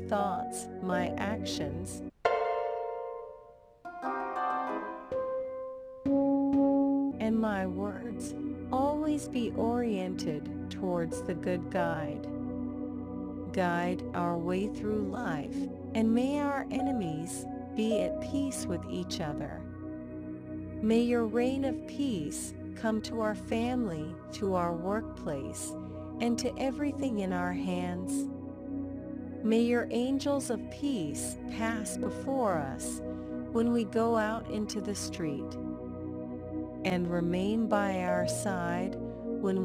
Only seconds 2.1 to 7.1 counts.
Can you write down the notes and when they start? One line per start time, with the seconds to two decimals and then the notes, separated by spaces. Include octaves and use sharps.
2.25 A4 A#4 C5 D5 F5
3.85 F4
4.02 C4 D#4 F4 G4
4.20 F#4
4.36 C5 D5 F#5 A5
4.50 C4
4.67 G#3 E4 B4
5.12 C5
6.06 C#4
6.53 C#4